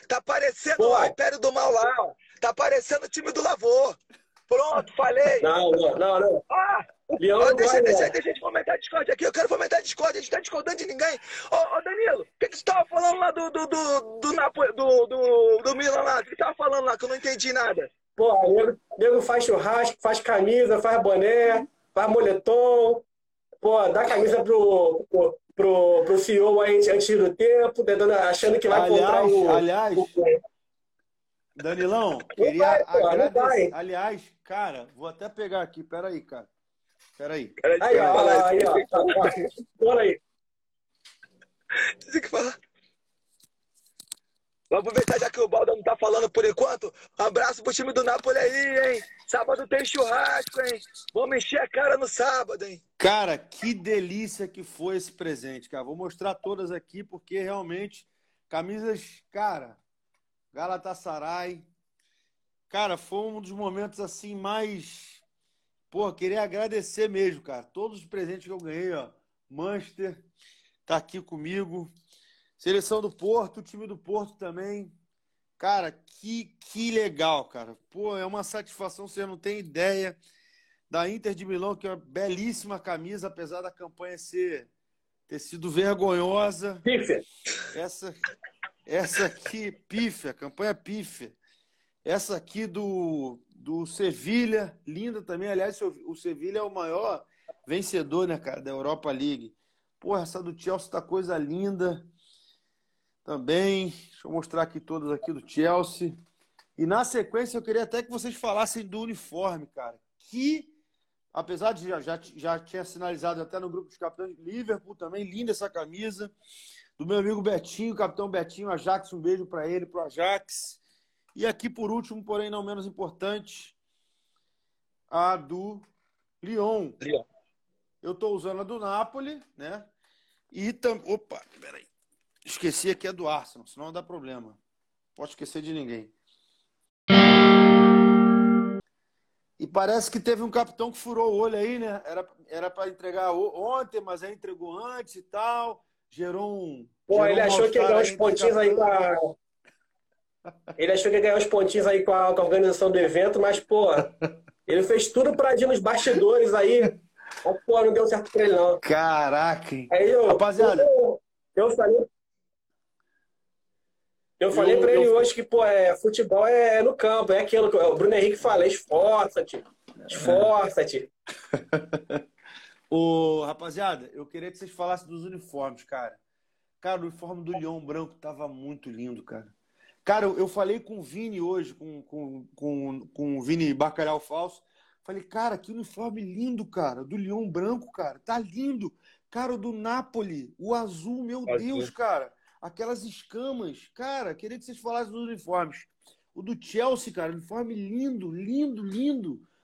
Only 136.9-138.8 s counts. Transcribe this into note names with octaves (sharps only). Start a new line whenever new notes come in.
G3 A#3 G4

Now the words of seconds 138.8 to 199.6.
E parece que teve um capitão que furou o olho aí, né? Era para entregar ontem, mas aí entregou antes e tal. Gerou um. Pô, gerou ele achou que ia ganhar os pontinhos aí com a. Ele achou que ia ganhar os pontinhos aí com a, com a organização do evento, mas, pô, ele fez tudo pra ir nos bastidores aí. Mas, pô, não deu certo pra ele, não. Caraca? Aí eu, Rapaziada. Eu, eu falei. Eu falei pra ele eu... hoje que, pô, é, futebol é no campo, é aquilo que o Bruno Henrique fala, esforça-te, esforça-te. Ô, rapaziada, eu queria que vocês falassem dos uniformes, cara. Cara, o uniforme do Leão Branco tava muito lindo, cara. Cara, eu falei com o Vini hoje, com, com, com, com o Vini Bacalhau Falso. Falei, cara, que uniforme lindo, cara. Do Leão Branco, cara. Tá lindo. Cara, o do Napoli, o azul, meu azul. Deus, cara. Aquelas escamas. Cara, queria que vocês falassem dos uniformes. O do Chelsea, cara, uniforme lindo, lindo, lindo.